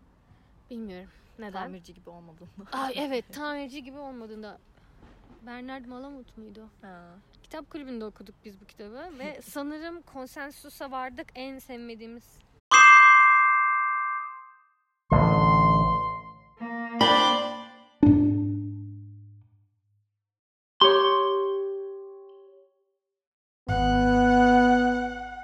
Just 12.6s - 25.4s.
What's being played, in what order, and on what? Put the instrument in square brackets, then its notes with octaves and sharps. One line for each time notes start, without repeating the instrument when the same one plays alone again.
[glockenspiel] C6 D6 D#6 G6 C7 E7
[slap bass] A1 D3 [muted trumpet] C6
[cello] A#3
[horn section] D4 C5 D5 [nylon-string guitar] G5 [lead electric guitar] B5
[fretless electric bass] G#2 D4
[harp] G4 C#5 [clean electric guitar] C6
[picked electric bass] G#1 [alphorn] B3 [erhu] F#5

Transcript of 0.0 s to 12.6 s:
Bilmiyorum neden. Tamirci gibi olmadığında. Ay evet tamirci gibi olmadığında. Bernard Malamut muydu? Ha. Kitap kulübünde okuduk biz bu kitabı ve sanırım konsensusa vardık en sevmediğimiz